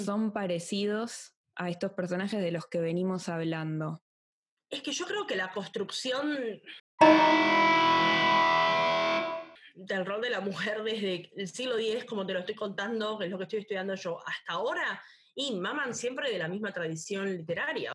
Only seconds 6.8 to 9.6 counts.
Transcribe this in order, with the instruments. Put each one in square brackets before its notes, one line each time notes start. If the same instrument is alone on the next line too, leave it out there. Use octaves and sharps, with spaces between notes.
[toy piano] D#4 D#5 A#5 [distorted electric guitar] E4 F#4 [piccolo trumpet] B5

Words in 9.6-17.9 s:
del rol de la mujer desde el siglo X, como te lo estoy contando, que es lo que estoy estudiando yo, hasta ahora, y maman siempre de la misma tradición literaria.